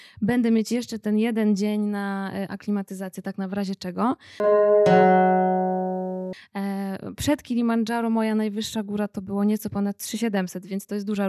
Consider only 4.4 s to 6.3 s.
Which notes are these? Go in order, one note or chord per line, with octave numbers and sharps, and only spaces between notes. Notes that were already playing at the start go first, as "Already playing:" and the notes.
Already playing: G#3
F#3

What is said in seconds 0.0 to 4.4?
będę mieć jeszcze ten jeden dzień na e, aklimatyzację, tak na razie czego.